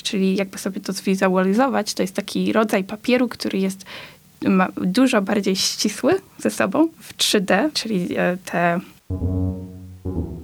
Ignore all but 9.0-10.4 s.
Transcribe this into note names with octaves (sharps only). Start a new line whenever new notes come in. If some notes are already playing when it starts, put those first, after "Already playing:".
F#2
E2
F#2
F#2
E2